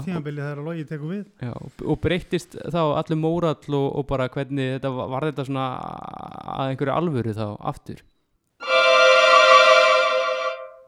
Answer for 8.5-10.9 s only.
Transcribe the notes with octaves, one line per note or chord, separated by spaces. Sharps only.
C5 D#5 E5 C6 D6 F6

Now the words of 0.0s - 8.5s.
tímabili þegar að logi tekur við Já, og, breyttist þá allur mórall og, og bara hvernig þetta var, var þetta svona að einhverju alvöru þá aftur